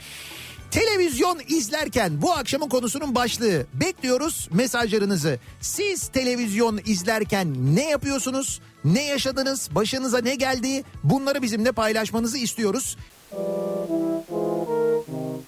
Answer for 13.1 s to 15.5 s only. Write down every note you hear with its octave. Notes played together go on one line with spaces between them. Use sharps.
F3 G3 G#3 B4 D5
E3 G3 E4
E3 G#3 F4 G#4 C5
D#3 A3 A#4
C3 D#3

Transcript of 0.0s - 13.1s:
Televizyon izlerken bu akşamın konusunun başlığı. Bekliyoruz mesajlarınızı. Siz televizyon izlerken ne yapıyorsunuz? Ne yaşadınız? Başınıza ne geldi? Bunları bizimle paylaşmanızı istiyoruz.